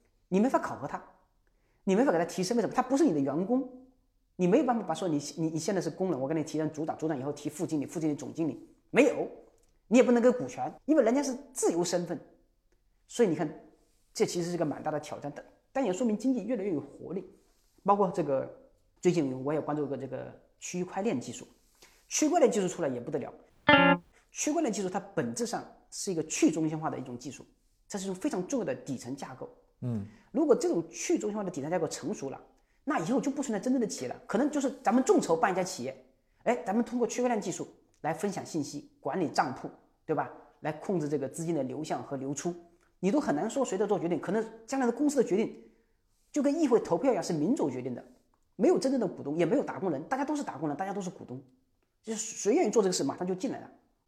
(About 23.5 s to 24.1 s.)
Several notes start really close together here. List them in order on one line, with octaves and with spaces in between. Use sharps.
D4 C#4 F3